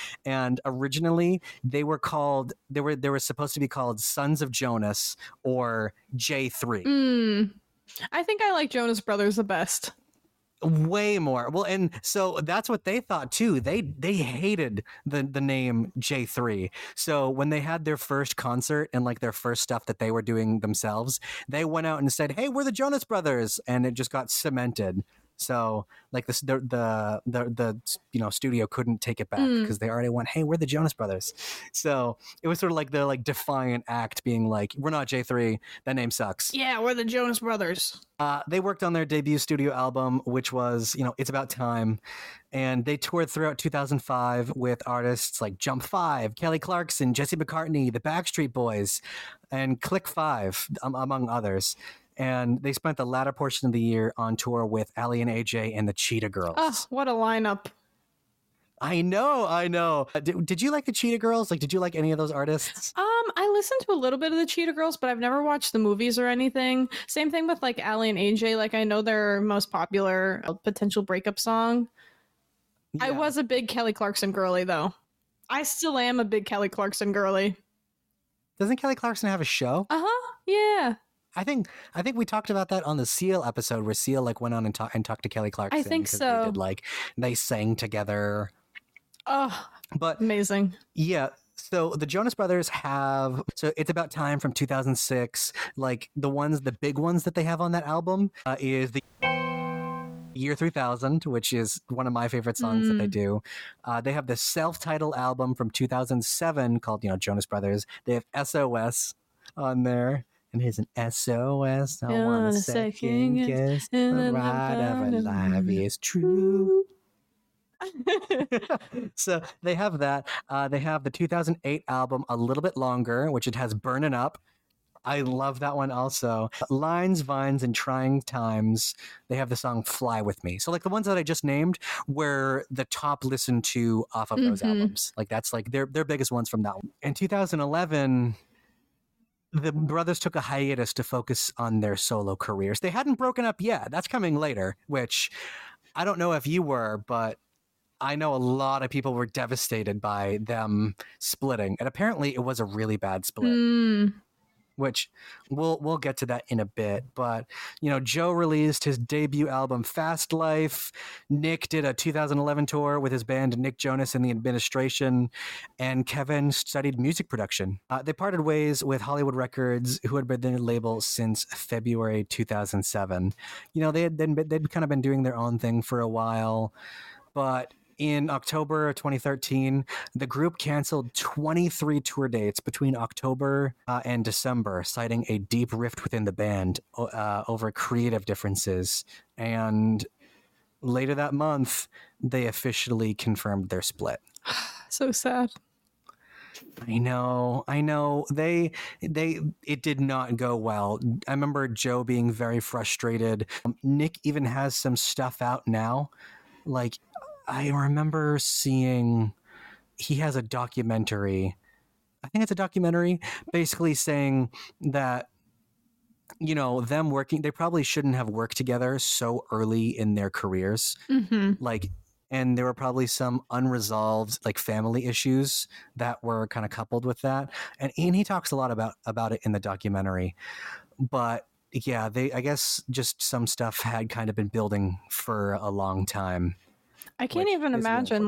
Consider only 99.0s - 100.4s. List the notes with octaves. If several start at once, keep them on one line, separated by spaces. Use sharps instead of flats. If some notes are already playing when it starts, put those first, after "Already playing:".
E3 B3 C5 G5 C6 C#7 E7 G7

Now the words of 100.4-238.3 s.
Year 3000, which is one of my favorite songs that they do. Uh, they have the self-titled album from 2007 called you know Jonas Brothers. They have SOS on there. And here's an SOS. I want a second guess. The ride of a life is true. so they have that. Uh, they have the 2008 album, a little bit longer, which it has "Burning Up." I love that one also. Lines, Vines, and Trying Times. They have the song "Fly with Me." So like the ones that I just named were the top listened to off of those Mhm. albums. Like that's like their their biggest ones from that one. In 2011. The brothers took a hiatus to focus on their solo careers. They hadn't broken up yet. That's coming later, which I don't know if you were, but I know a lot of people were devastated by them splitting, and apparently it was a really bad split. Mm. Which we'll we'll get to that in a bit. But you know, Joe released his debut album "Fast Life." Nick did a 2011 tour with his band Nick Jonas and the Administration, and Kevin studied music production. Uh, they parted ways with Hollywood Records, who had been their label since February 2007. You know, they had they'd kind of been doing their own thing for a while, but in October of 2013, the group canceled 23 tour dates between October uh, and December, citing a deep rift within the band uh, over creative differences. And later that month, they officially confirmed their split. So sad. I know, I know. They, they, it did not go well. I remember Joe being very frustrated. Um, Nick even has some stuff out now. Like, I remember seeing he has a documentary. I think it's a documentary basically saying that you know them working they probably shouldn't have worked together so early in their careers. Hmm like and there were probably some unresolved like family issues that were kind of coupled with that. And, and he talks a lot about about it in the documentary. But yeah they i guess just some stuff had kind of been building for a long time I can't even imagine.